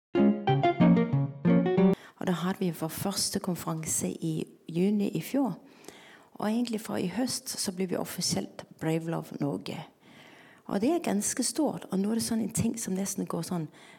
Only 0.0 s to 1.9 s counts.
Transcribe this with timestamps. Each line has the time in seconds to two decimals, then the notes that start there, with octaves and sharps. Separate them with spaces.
0.15 G#3 C#4 F4
0.47 C#3 G4 G5
0.63 F4 F5
0.80 F3 A#3 C#4 D#4 D#5
0.96 A#3 A#4
1.13 C#3
1.45 F3 A#3 C#4
1.66 F#4
1.77 F#3 G3 G4